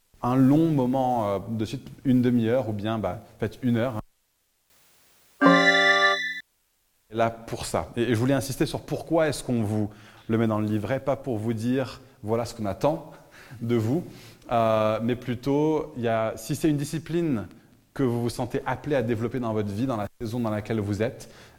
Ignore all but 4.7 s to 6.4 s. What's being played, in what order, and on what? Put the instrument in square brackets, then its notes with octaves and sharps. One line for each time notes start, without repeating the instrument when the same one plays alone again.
[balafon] F3 C#4 [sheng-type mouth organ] G4 D5 F5 [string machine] A6 B6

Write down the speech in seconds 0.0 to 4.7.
un long moment euh, de suite, une demi-heure ou bien bah, peut-être une heure.